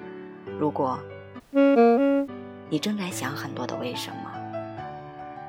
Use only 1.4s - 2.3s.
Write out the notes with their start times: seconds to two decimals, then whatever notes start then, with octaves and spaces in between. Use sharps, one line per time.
1.55 C#4
1.76 A#3
1.98 C#4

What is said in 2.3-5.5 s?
你正在想很多的为什么，